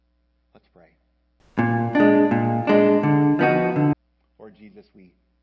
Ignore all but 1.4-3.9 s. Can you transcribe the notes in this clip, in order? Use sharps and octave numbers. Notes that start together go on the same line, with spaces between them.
A#2
G#3 D4
A#2
G#3 D4
D3
F3 B3 D#4 F#4
D3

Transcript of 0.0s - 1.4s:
Let's pray.